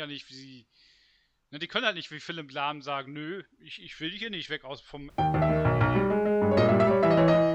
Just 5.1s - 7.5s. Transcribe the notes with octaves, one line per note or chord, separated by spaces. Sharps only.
D#2 G5
D#2
E5
D#3
B1
B1
G3
G#3
G#3
G2
C#5
A#2 D#5
E5
G3
E5
G3 C#5
E3 E5
D#5
E3 C#5
D#5
E3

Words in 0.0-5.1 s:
ja nicht wie sie. Ne, die können halt nicht wie Philipp Lahm sagen, nö, ich, ich will hier nicht weg aus vom